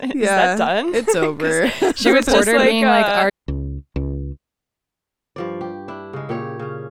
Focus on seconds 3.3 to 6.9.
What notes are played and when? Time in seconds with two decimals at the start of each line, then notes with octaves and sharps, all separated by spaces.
3.48 C#2
3.96 C#2
5.36 G2 F3 D5
5.61 G4
5.88 D4 E4
6.13 C#3 G#3
6.29 A#2 G4 C#5
6.60 C#3 C#4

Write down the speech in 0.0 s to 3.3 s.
is that done? It's over. she was just reporter like, being like uh, are